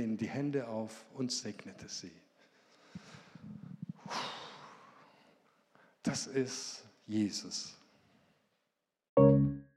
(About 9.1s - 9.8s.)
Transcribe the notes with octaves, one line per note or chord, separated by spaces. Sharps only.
C#2 C#3 G#3 C#4 A#4 C#5